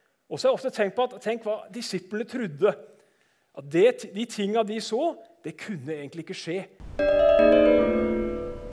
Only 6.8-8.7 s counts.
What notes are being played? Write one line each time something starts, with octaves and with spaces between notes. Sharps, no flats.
D4 G4 D5
D#5
E5
D#5
A#3 D#4 G#4 D5
C5
B4
A3 C#4 F4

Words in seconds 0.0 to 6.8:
Og så har jeg ofte tenkt på at, tenk hva disiplene trodde. At det, De tinga de så, det kunne egentlig ikke skje.